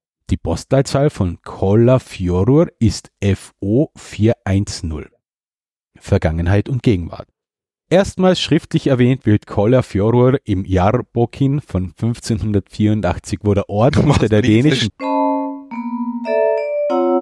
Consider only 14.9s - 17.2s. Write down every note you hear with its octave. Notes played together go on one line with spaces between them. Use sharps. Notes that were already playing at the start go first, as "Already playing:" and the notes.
C#4 C5 D#5 A5 B5
A#3 B3 B5
A4 D5 E5 A#5
D5
C4 F4 C#5 F#5 A#5 E6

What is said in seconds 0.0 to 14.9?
Die Postleitzahl von Kollafjordur ist FO 410. Vergangenheit und Gegenwart. Erstmals schriftlich erwähnt wird Kollafjordur im Jarbokin von 1584, wo der Ort unter der dänischen